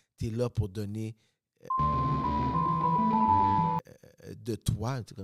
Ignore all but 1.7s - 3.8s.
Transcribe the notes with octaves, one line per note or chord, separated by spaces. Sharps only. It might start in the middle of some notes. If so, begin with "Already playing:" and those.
Already playing: C6
D2
C3
D2
D2 B5
C3
E3 C6
E3
E3 B5
A3
A3 A5
B5
G2 A5
G2
E3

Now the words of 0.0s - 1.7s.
Tu es là pour donner